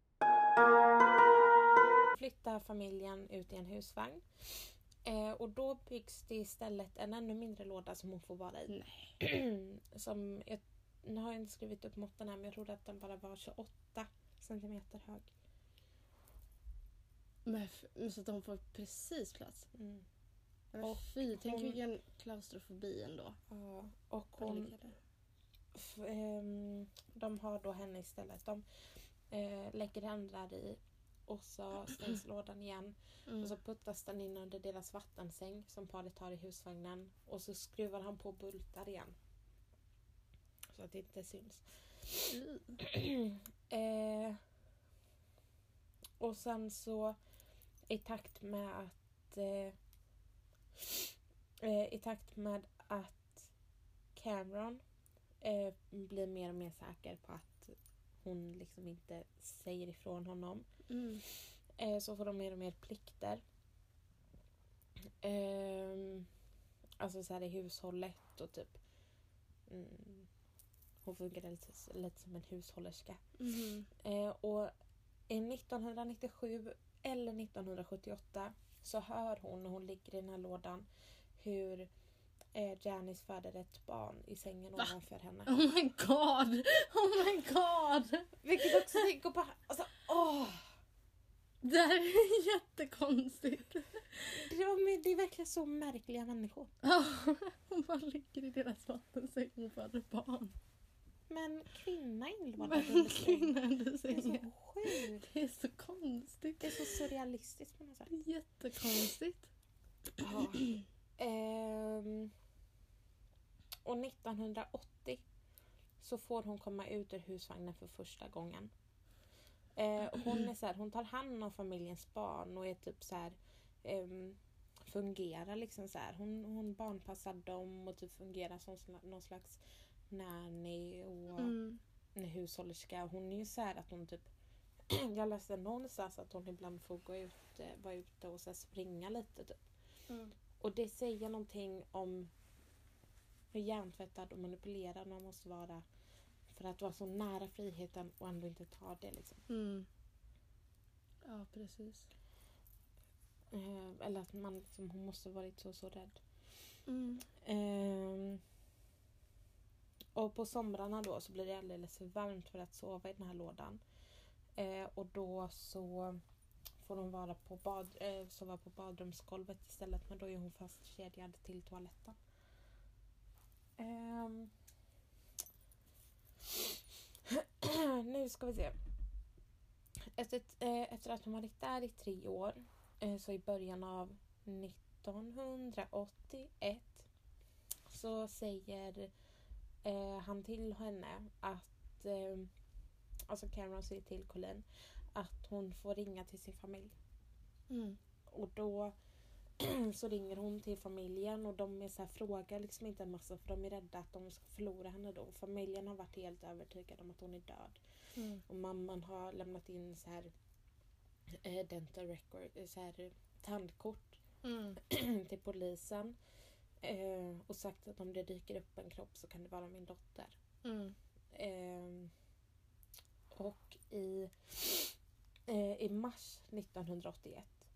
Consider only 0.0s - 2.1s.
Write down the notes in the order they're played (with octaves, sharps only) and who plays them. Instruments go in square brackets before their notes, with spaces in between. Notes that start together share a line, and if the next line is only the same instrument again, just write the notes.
[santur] G#5
A#3
B4
A#4
B4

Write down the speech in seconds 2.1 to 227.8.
flyttar familjen ut i en husvagn. Eh, och då byggs det istället en ännu mindre låda som hon får vara i. som, jag, nu har jag inte skrivit upp måtten här men jag trodde att den bara var 28 centimeter hög. Men, men så att de får precis plats. Mm. Men Och fy, tänk hon- vilken klaustrofobi ändå. Ja, och Hon... hon, f- ehm, de har då henne istället. De eh, lägger den där i och så stängs lådan igen. Mm. Och så puttas den in under deras vattensäng som paret har i husvagnen. Och så skruvar han på bultar igen. Så att det inte syns. eh, och sen så i takt med att eh, eh, i takt med att Cameron eh, blir mer och mer säker på att hon liksom inte säger ifrån honom Mm. eh, så får de mer och mer plikter. Ehm, alltså så här i hushållet och typ mm, hon fungerar lite, lite som en hushållerska. Mhm. Eh, och i 1997 eller 1978 så hör hon när hon ligger i den här lådan hur eh, Janice föder ett barn i sängen Va? ovanför henne. Oh my god! Oh my god! Vilket också tänker på... Alltså, åh! Det här är jättekonstigt. Det, var, det är verkligen så märkliga människor. Ja, Hon bara ligger i deras vattensäng och föder barn. Men kvinna inlådad Men under sängen. Det är så sjukt. Det är så konstigt. Det är så surrealistiskt på något sätt. Jättekonstigt. Ja. Ehm, och 1980 så får hon komma ut ur husvagnen för första gången. Eh, hon, är så här, hon tar hand om familjens barn och är typ så här, ehm, fungerar liksom så här. Hon, hon barnpassar dem och typ fungerar som någon slags nanny och Mm. hushållerska. Hon är ju så här att hon typ jag läste någonstans att hon ibland får gå ut, eh, vara ute och så springa lite. Typ. Mm. Och det säger någonting om hur hjärntvättad och manipulerad man måste vara för att vara så nära friheten och ändå inte ta det. Liksom. Mm. Ja, precis. Eh, eller att man liksom, hon måste varit så, så rädd. Mm. Ehm, och på somrarna då så blir det alldeles för varmt för att sova i den här lådan. Eh, och då så får hon vara på bad, eh, sova på badrumsgolvet istället men då är hon fastkedjad till toaletten. Ehm. nu ska vi se. Efter, eh, efter att hon varit där i tre år eh, så i början av 1981 så säger eh, han till henne att eh, alltså Cameron säger till Colleen att hon får ringa till sin familj. Mm. Och då så ringer hon till familjen och de är så här, frågar liksom inte en massa för de är rädda att de ska förlora henne då. Familjen har varit helt övertygade om att hon är död. Mm. Och mamman har lämnat in så här eh, dental record, eh, så här tandkort Mm. till polisen. Eh, och sagt att om det dyker upp en kropp så kan det vara min dotter. Mm. Eh, och i, eh, i mars 1981